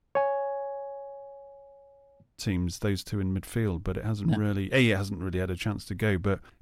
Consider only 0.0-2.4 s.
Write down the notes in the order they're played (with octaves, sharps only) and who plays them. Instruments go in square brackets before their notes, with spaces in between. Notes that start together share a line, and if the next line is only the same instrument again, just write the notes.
[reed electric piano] C#5 G#5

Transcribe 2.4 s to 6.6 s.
teams. Those two in midfield, but it hasn't No. really. A, it hasn't really had a chance to go, but.